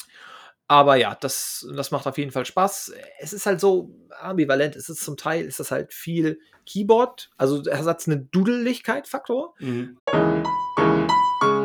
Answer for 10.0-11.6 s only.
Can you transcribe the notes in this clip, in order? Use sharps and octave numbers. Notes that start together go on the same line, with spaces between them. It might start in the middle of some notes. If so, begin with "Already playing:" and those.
C#5
D#2 C#3 E3 G#3 D#5
B5
D#2 C#3 E3 G#3 C#6
B5
C#3 G#3 C#6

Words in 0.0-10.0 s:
Aber ja, das, das macht auf jeden Fall Spaß. Es ist halt so ambivalent. Es ist zum Teil ist das halt viel Keyboard, also Ersatz eine Dudeligkeit-Faktor, Mhm.